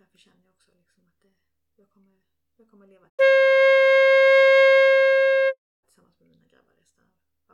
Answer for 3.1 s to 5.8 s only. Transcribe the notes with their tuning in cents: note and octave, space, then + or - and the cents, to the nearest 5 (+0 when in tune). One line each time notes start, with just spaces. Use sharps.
C5 +45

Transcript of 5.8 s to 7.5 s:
tillsammans med mina grabbar resten av,